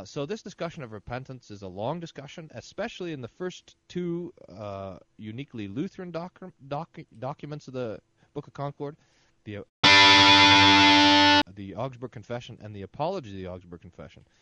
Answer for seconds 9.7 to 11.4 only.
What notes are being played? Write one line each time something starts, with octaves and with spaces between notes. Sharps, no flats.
D4 B4